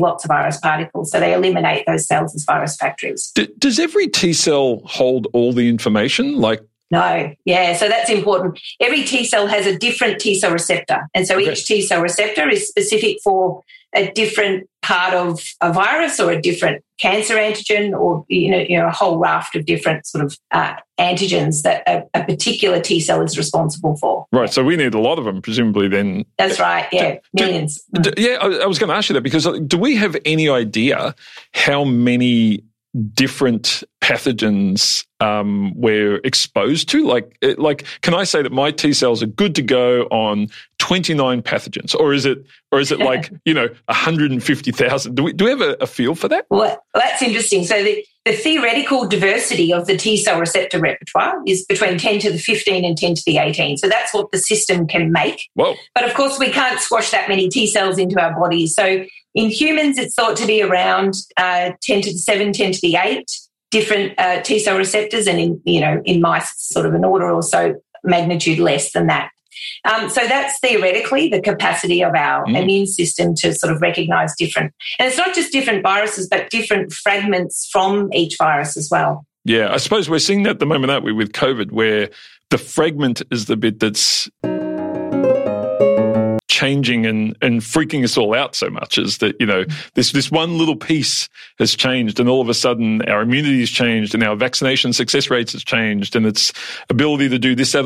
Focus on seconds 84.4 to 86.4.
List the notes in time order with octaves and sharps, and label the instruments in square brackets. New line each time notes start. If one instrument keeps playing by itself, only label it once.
[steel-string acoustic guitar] F#3 D#4
F#3
F#2
F#3
F#3 C#4
C5
C4
C#5
G#2 D#5
C4
G#3 C#5
A2
A2